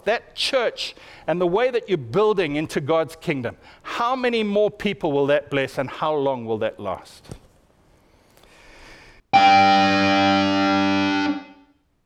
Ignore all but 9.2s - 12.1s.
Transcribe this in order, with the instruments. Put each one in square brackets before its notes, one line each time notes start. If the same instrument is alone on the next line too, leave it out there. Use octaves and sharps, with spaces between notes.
[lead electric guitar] D4 G5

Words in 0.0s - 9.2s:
That church and the way that you're building into God's kingdom, how many more people will that bless and how long will that last?